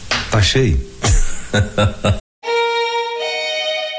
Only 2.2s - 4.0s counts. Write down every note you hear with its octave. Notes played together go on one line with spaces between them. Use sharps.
A#4
D#5 F#5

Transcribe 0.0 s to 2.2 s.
tá cheio.